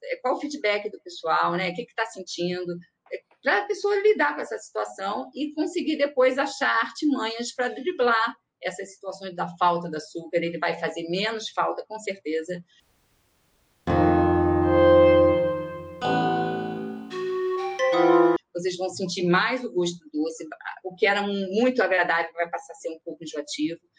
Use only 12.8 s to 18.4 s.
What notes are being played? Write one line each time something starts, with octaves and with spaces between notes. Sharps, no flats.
F2 D#3
C5
A1 B3
F#4
G5
C5 C6 A6 B6
E3 F4 B4 F#5 D#6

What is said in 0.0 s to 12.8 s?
qual o feedback do pessoal, né? O que está sentindo, para a pessoa lidar com essa situação e conseguir depois achar artimanhas para driblar essas situações da falta do açúcar, ele vai fazer menos falta, com certeza.